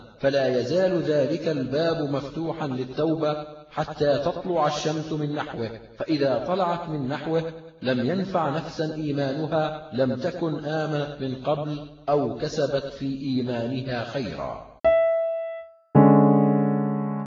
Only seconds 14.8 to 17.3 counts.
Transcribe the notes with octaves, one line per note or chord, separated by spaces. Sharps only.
E5
D3 G#3 C#4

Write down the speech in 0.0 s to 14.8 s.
فلا يزال ذلك الباب مفتوحا للتوبة حتى تطلع الشمس من نحوه فإذا طلعت من نحوه لم ينفع نفسا إيمانها لم تكن آمنت من قبل أو كسبت في إيمانها خيرا.